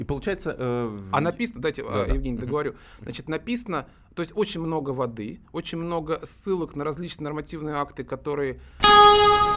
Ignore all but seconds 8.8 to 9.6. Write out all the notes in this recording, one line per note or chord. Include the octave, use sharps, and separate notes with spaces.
G#4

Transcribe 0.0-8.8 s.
И получается... Э, а написано, дайте, да, Евгений, да. договорю. Значит, написано, то есть очень много воды, очень много ссылок на различные нормативные акты, которые